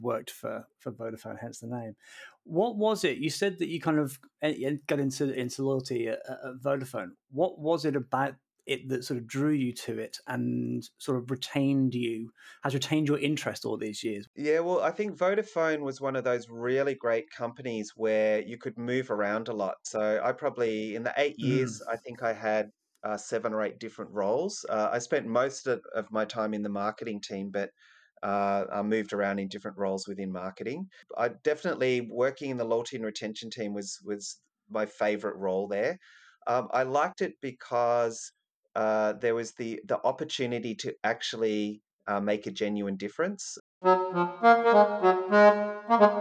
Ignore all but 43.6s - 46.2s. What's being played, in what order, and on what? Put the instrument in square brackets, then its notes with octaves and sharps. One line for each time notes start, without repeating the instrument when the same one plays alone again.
[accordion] F#3
F3
A#3
A#3
G#3
F#3
G#3
A#3
G#3